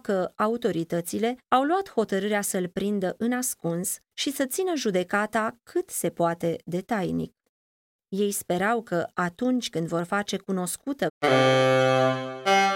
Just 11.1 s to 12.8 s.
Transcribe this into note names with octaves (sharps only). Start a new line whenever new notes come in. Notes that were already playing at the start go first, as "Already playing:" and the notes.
D3
C3
G3